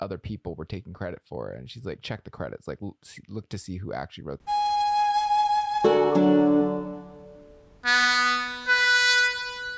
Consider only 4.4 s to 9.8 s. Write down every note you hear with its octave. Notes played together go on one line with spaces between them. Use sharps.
G#5
D3 F#4 A4 A#4
F#3 D4
B3
B4